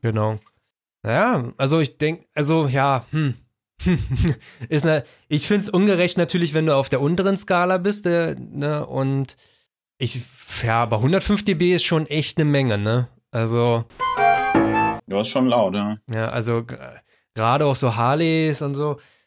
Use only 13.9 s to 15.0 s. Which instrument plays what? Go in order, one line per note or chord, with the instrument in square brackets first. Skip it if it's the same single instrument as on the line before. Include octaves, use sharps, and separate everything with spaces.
[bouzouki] B4 [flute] C6
[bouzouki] C#3 A#3 F5 [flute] G5
[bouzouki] C4 G#4 C#5
[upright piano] A1 E3 [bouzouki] A#2
[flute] A5